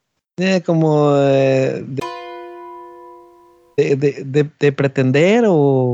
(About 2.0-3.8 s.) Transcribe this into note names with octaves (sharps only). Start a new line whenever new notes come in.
F4 B4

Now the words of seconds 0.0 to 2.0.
Eh, como de,